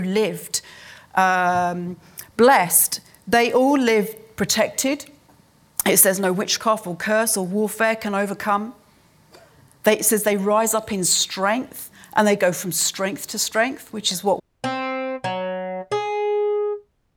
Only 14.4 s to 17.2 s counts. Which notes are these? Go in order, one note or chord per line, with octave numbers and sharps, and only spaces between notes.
C4
F#3
G#4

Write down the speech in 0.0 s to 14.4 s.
lived um, blessed. They all lived protected. It says no witchcraft or curse or warfare can overcome. They, it says they rise up in strength and they go from strength to strength, which is what